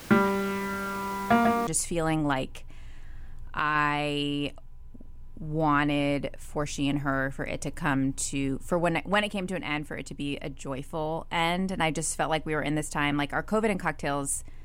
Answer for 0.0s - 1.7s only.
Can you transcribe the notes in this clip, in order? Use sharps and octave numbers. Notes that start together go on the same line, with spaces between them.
G3
A#3
A#3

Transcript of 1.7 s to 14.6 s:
just feeling like I wanted for she and her for it to come to for when it, when it came to an end for it to be a joyful end and I just felt like we were in this time like our COVID and cocktails